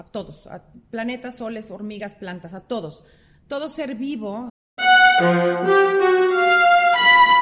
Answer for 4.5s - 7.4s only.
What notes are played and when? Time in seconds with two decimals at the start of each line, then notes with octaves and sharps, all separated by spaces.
4.83 F#5
5.23 F3
5.66 G4
6.00 F#4
6.37 F5
6.97 B5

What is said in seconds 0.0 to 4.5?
todos, a planetas, soles, hormigas, plantas, a todos. Todo ser vivo,